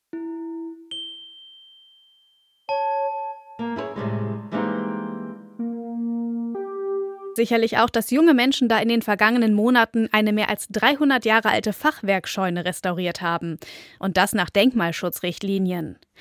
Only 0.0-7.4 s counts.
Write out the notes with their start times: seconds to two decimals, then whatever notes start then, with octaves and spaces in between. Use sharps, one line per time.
0.13 E4
0.91 G7
2.69 C#5 A5
3.59 A#3
3.76 E4 G#4 B4 C#5
3.96 A2 C3 G3 G#3
4.51 E3 G3 G#3 A#3 C4 D#4
5.59 A#3
6.55 G4